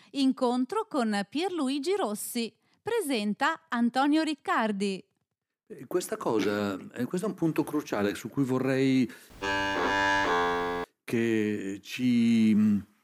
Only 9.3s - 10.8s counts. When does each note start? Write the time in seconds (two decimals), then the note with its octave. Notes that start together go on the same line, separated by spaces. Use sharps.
9.42 G2
9.76 F2
9.84 G2
10.25 F2